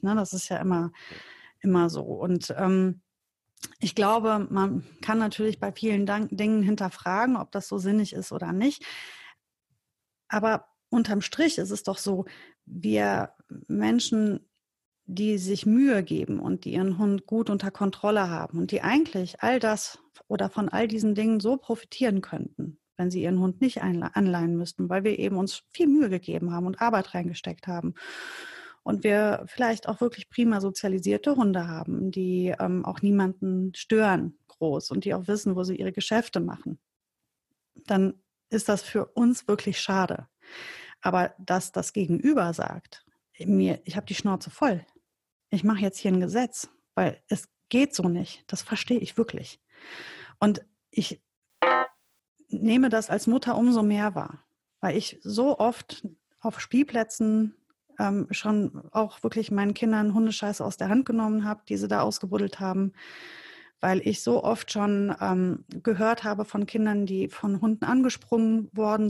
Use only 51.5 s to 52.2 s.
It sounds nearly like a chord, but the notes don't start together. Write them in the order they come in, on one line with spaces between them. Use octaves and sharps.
F3 C4 B2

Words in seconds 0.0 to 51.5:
Ne? Das ist ja immer, immer so. Und ähm, ich glaube, man kann natürlich bei vielen Dingen hinterfragen, ob das so sinnig ist oder nicht. Aber unterm Strich ist es doch so, wir Menschen die sich Mühe geben und die ihren Hund gut unter Kontrolle haben und die eigentlich all das oder von all diesen Dingen so profitieren könnten, wenn sie ihren Hund nicht anleihen müssten, weil wir eben uns viel Mühe gegeben haben und Arbeit reingesteckt haben. Und wir vielleicht auch wirklich prima sozialisierte Hunde haben, die ähm, auch niemanden stören groß und die auch wissen, wo sie ihre Geschäfte machen. Dann ist das für uns wirklich schade. Aber dass das Gegenüber sagt, mir, ich habe die Schnauze voll, ich mache jetzt hier ein Gesetz, weil es geht so nicht. Das verstehe ich wirklich. Und ich